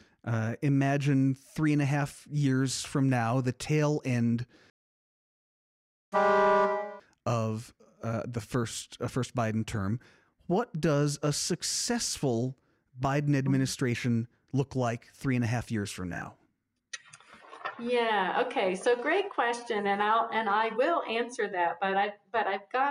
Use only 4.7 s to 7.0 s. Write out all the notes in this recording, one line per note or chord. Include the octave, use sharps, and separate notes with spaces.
G3 G#3 G4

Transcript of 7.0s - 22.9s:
of uh, the first uh, first Biden term what does a successful Biden administration look like three and a half years from now? Yeah. Okay. So great question, and I'll and I will answer that, but I but I've got